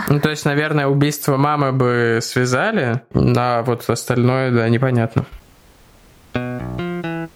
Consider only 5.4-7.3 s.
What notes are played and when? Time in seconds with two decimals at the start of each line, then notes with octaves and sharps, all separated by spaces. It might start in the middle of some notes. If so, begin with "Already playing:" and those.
6.36 B2
6.59 B1
6.79 F3
7.04 E3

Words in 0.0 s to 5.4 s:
Ну, то есть, наверное, убийство мамы бы связали, а вот остальное, да, непонятно понятно.